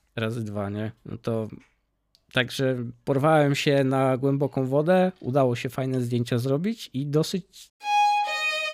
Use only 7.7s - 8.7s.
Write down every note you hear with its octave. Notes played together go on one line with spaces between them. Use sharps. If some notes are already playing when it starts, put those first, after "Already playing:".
G#5
D#5